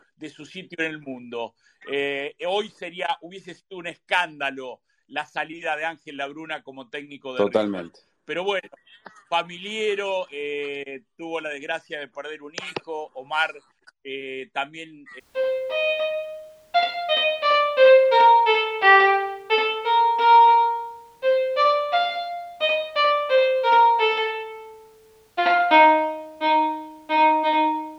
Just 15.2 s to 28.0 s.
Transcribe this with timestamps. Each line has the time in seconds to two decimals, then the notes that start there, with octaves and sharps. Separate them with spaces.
15.35 C5
15.70 D#5
16.74 F5
17.09 D#5
17.42 D5
17.77 C5
18.11 A#4
18.46 A4
18.81 G4
19.50 A4
19.85 A#4
20.18 A#4
21.22 C5
21.57 D5
21.92 F5
22.61 D#5
22.96 D5
23.29 C5
23.64 A#4
23.99 A4
25.37 F4
25.71 D#4
26.41 D#4
27.09 D#4
27.44 D#4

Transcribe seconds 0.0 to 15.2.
de su sitio en el mundo. Eh, hoy sería, hubiese sido un escándalo la salida de Ángel Labruna como técnico de Totalmente. Pero bueno, familiero, eh, tuvo la desgracia de perder un hijo, Omar eh, también